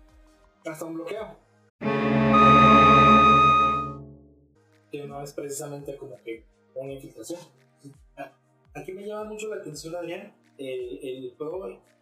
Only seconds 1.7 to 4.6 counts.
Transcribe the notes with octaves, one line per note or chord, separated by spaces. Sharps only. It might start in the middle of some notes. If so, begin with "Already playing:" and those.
D2 C#3 A3
D#6